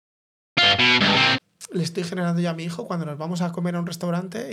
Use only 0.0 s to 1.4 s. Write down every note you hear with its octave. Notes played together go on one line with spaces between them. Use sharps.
G2 F4
B2
C#2 G2
A#2 C4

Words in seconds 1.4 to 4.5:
le estoy generando yo a mi hijo cuando nos vamos a comer a un restaurante